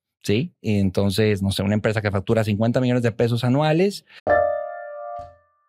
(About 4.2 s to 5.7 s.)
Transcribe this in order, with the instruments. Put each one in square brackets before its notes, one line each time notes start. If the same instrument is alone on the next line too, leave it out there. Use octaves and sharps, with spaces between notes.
[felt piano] D5 D#5 F5 A6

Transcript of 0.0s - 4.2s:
Sí. entonces, no sé, una empresa que factura 50 millones de pesos anuales,